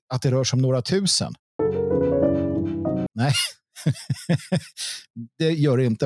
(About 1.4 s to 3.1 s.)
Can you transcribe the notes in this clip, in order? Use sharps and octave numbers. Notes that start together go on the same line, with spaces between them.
F#2 C#3 F#3 A4
A#4
E2 C#3 F3 B4
B4
C#5
F#2 C#3 E3 D5
G2 E3
C3 D#3 F#3 D#5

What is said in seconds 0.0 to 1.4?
att det rör sig om några tusen.